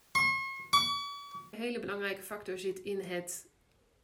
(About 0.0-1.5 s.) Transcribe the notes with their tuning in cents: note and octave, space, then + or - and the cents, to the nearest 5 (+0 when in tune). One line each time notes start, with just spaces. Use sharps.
C#6 -45
C#6 +45